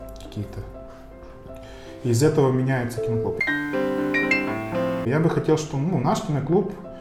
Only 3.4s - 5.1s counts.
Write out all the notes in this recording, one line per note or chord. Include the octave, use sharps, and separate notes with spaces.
C7
D3 G6 A#6
G3 C4
D3
A#6 D7
G3 C4
C7 E7
A2
F3 C4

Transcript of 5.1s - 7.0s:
И я бы хотел, что ну, наш киноклуб,